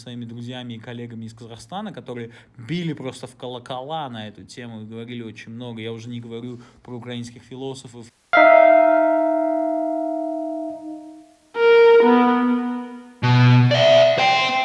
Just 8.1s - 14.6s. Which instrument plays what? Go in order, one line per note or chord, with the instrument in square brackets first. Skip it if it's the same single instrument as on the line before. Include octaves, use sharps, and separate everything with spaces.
[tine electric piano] D#4 E5 F5
[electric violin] A#4
B3
[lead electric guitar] B2
D5 E5
C5 G5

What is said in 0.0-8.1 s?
своими друзьями и коллегами из Казахстана, которые били просто в колокола на эту тему и говорили очень много. Я уже не говорю про украинских философов